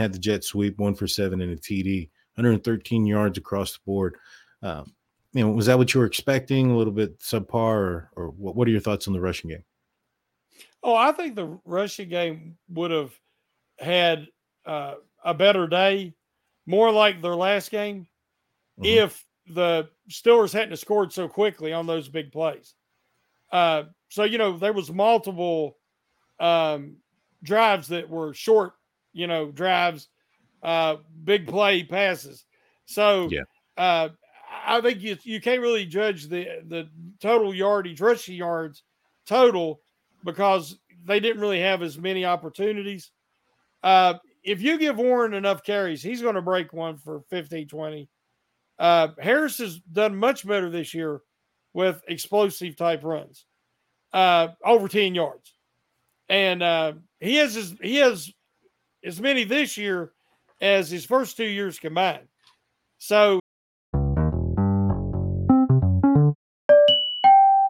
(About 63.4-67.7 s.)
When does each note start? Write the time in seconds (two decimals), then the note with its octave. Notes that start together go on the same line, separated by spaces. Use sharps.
63.94 C#2
64.17 D#2
64.32 E1
64.57 G2
64.89 F#1
65.13 F#1
65.49 C4
65.69 C3
65.82 F#2
66.03 C#4
66.15 D3
66.69 D5
66.88 F#7
67.24 G5